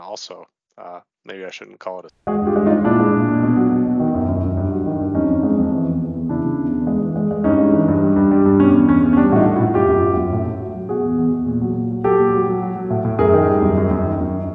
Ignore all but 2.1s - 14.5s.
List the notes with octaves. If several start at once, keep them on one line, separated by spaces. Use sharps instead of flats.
G#3 F#4 G#4
G2
F4 G4
G#3
D#4 F4
G#3
A#2 D4 E4
G#3
A#2
A#2
B2
F#3
F#3
B2
D#3
F#2
F#2
F#2
G2
F#3
D#3
G2
F2 C#4 D#4
F2
G#3
F2
E3
E2
E3
E2
C#3 D4 E4
C#3
E2
E2
G#3
E3
G#3
G#3
G2 C#4 D#4
G#3
E3
G2
G3
G2
G3
G2
B2 C#4
E2
E2 C#4
E2
C#4
G3 D4
A2 D#4 F4 F#4
A2
E4 F#4
A2
F#2 F4 G4
F#2
F#3
F#2
A2
A2
F#3
F#3
B2 F#4 G#4
E2
E2
E2
A#2
F#3
A#2
F#3
F#3 G4 A4
A#2
F#3
F#3
F#3
F#3
A2
A2
F#2 G#4 A#4
D#3
G3
F#2
F#2
F#2
D#3
F#2